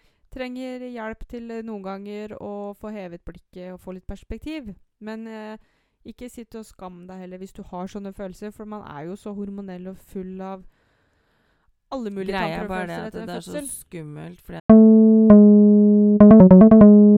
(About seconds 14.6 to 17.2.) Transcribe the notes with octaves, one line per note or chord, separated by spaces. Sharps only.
A3
G#3
G#3
A3
F#3
F#3
A3
A3
G#3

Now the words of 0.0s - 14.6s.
trenger hjelp til eh, noen ganger å få hevet blikket og få litt perspektiv. Men eh, ikke sitt og skam deg heller hvis du har sånne følelser, for man er jo så hormonell og full av alle mulige Greia tanker er og det følelser at etter det er så skummelt, fordi